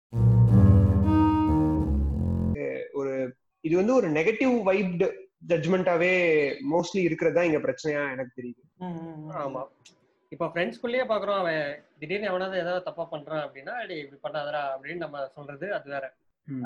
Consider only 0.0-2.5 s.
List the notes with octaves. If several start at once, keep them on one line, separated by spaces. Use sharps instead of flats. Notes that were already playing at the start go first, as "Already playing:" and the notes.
B1 A#2
E2 G2
D#4
D#2
C#2
F1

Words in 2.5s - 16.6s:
ஒரு இது வந்து ஒரு நெகட்டிவ் வைப்டு ஜட்ஜ்மெண்டாவே மோஸ்ட்லி இருக்கிறதா இங்க பிரச்சனையா எனக்கு தெரியுது. ஆமா இப்போ ஃப்ரெண்ட்ஸ்குள்ளேயே பாக்குறோம் அவன் திடீர்னு எவனாவது ஏதாவது தப்பா பண்றான் அப்படின்னா "டேய், இப்படி பண்ணாதடா அப்படின்னு நம்ம சொல்றது அது வேற